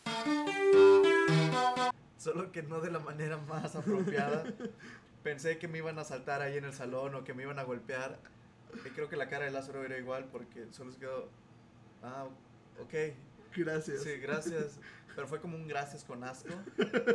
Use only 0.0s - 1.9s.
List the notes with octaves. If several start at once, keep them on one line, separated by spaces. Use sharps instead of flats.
A3
D4
G4
G2
E4
D#3
B3
B3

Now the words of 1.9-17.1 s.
solo que no de la manera más apropiada. Pensé que me iban a saltar ahí en el salón o que me iban a golpear. Y creo que la cara de Lázaro era igual porque solo se quedó, ah, ok, Gracias. Sí, gracias. Pero fue como un gracias con asco.